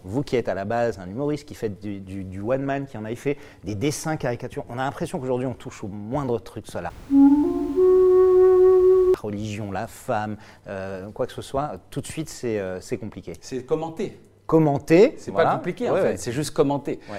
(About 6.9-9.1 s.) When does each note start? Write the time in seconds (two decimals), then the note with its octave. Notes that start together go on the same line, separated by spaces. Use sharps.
7.10 C#4
7.26 D4
7.44 F4
7.76 F#4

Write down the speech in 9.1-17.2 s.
religion, la femme, euh, quoi que ce soit, tout de suite, c'est compliqué. C'est commenté commenter. C'est pas compliqué en fait, c'est juste commenter.